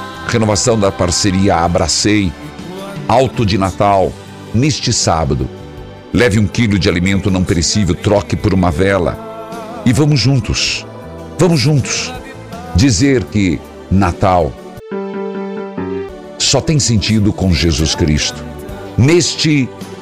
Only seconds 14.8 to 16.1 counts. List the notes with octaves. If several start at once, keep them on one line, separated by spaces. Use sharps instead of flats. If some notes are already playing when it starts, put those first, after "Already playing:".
Already playing: A4
G3
G3 A4
G3
G3 G4
F#2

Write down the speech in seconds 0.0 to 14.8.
renovação da parceria Abracei, Alto de Natal, neste sábado. Leve um quilo de alimento não perecível, troque por uma vela e vamos juntos, vamos juntos dizer que Natal